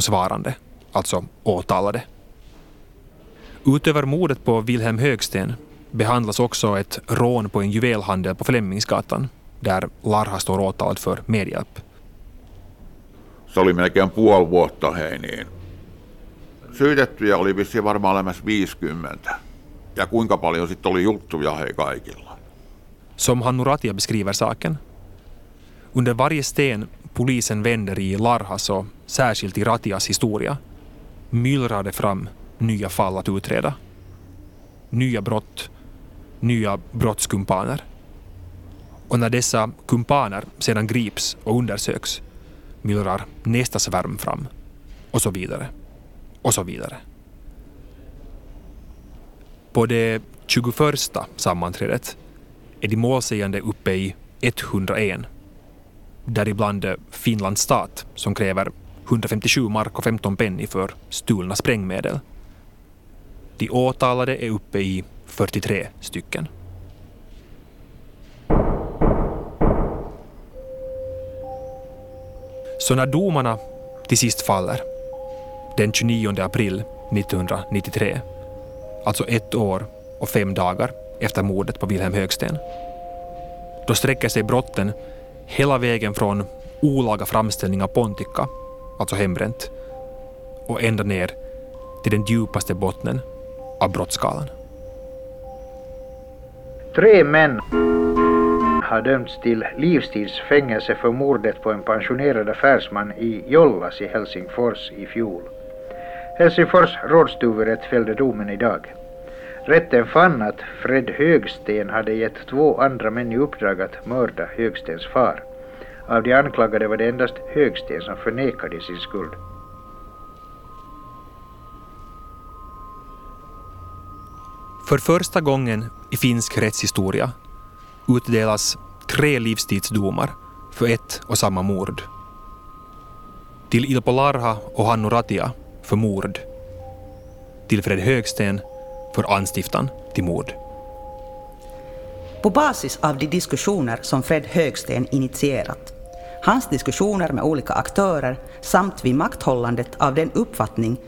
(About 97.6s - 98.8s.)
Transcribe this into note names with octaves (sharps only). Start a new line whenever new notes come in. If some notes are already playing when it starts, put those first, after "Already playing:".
Already playing: B5
B3 E4 G#4
B3 E4 G#4 C6
A#3 D#4 G4 C6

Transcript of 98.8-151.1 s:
har dömts till livstidsfängelse för mordet på en pensionerad affärsman i Jollas i Helsingfors i fjol. Helsingfors rådstuverätt fällde domen idag. Rätten fann att Fred Högsten hade gett två andra män i uppdrag att mörda Högstens far. Av de anklagade var det endast Högsten som förnekade sin skuld. För första gången i finsk rättshistoria utdelas tre livstidsdomar för ett och samma mord. Till Ilpo Larha och Hannu Ratia för mord. Till Fred Högsten för anstiftan till mord. På basis av de diskussioner som Fred Högsten initierat, hans diskussioner med olika aktörer samt vid makthållandet av den uppfattning